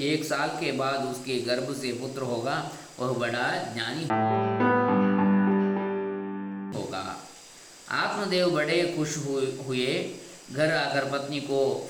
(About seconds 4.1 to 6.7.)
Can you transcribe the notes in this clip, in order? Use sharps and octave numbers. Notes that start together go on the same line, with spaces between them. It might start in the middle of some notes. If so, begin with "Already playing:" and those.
Already playing: A2
G3
B3
G2
G2
G3
G3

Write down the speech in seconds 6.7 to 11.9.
होगा। आत्मदेव बड़े खुश हुए। घर आकर पत्नी को